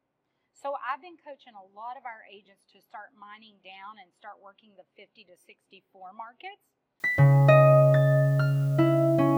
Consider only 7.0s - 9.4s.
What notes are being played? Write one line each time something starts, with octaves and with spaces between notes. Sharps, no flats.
B6
C#3
D#5
A6
F6
E4
C#4